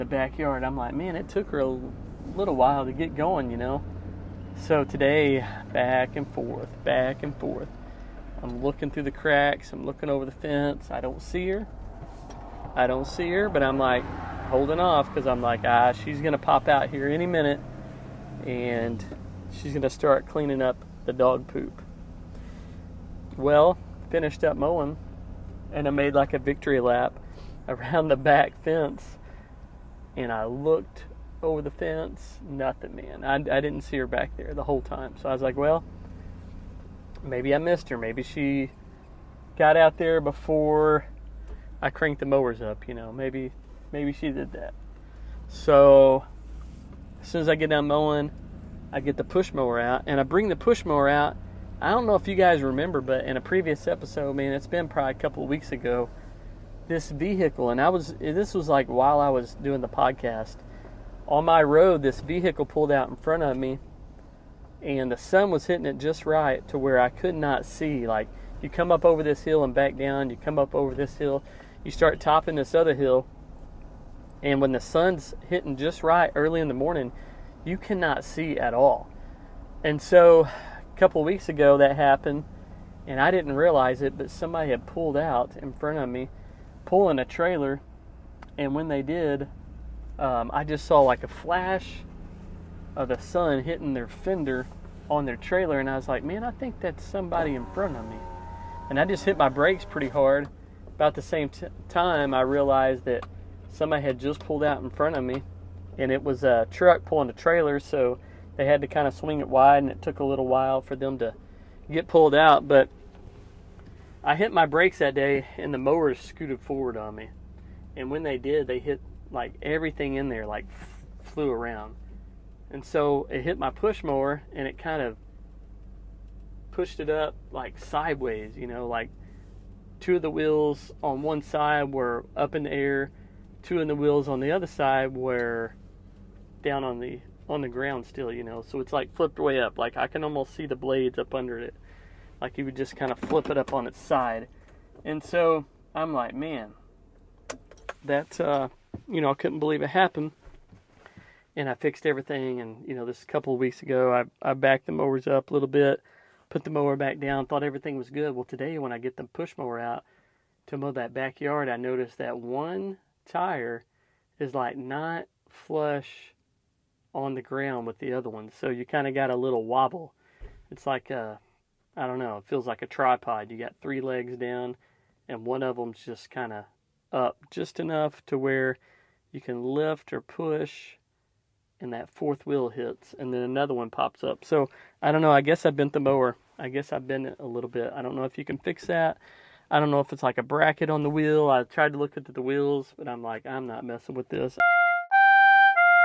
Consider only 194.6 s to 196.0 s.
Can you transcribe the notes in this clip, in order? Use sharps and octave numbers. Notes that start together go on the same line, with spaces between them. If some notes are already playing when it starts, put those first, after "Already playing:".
Already playing: F5
G5
F5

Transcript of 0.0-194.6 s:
backyard. I'm like, man, it took her a little while to get going, you know. So today, back and forth, back and forth. I'm looking through the cracks. I'm looking over the fence. I don't see her. I don't see her, but I'm like, holding off because I'm like, ah, she's gonna pop out here any minute, and she's gonna start cleaning up the dog poop. Well, finished up mowing, and I made like a victory lap around the back fence, and I looked over the fence, nothing, man. I, I didn't see her back there the whole time, so I was like, well, maybe I missed her. Maybe she got out there before I cranked the mowers up, you know. Maybe maybe she did that. So as soon as I get done mowing, I get the push mower out and I bring the push mower out. I don't know if you guys remember, but in a previous episode, man, it's been probably a couple weeks ago, this vehicle, and I was, this was like while I was doing the podcast. On my road, this vehicle pulled out in front of me, and the sun was hitting it just right to where I could not see. Like, you come up over this hill and back down, you come up over this hill, you start topping this other hill, and when the sun's hitting just right early in the morning, you cannot see at all. And so a couple weeks ago that happened, and I didn't realize it, but somebody had pulled out in front of me, pulling a trailer. And when they did, um, I just saw like a flash of the sun hitting their fender on their trailer, and I was like, man, I think that's somebody in front of me. And I just hit my brakes pretty hard. About the same t- time, I realized that somebody had just pulled out in front of me, and it was a truck pulling a trailer, so they had to kind of swing it wide, and it took a little while for them to get pulled out. But I hit my brakes that day, and the mowers scooted forward on me. And when they did, they hit like everything in there, like f- flew around. And so it hit my push mower, and it kind of pushed it up like sideways, you know, like two of the wheels on one side were up in the air two in the wheels on the other side were down on the on the ground still, you know. So it's like flipped way up. Like I can almost see the blades up under it. Like you would just kind of flip it up on its side. And so I'm like, man, that uh, you know, I couldn't believe it happened. and I fixed everything. And you know, this couple of weeks ago, I I backed the mowers up a little bit, put the mower back down, thought everything was good. Well, today when I get the push mower out to mow that backyard, I noticed that one tire is like not flush on the ground with the other one, so you kind of got a little wobble. It's like a I don't know, it feels like a tripod. You got three legs down, and one of them's just kind of up just enough to where you can lift or push and that fourth wheel hits and then another one pops up. So I don't know, I guess I bent the mower. I guess I bent it a little bit. I don't know if you can fix that. I don't know if it's like a bracket on the wheel. I tried to look at the wheels, but I'm like, I'm not messing with this.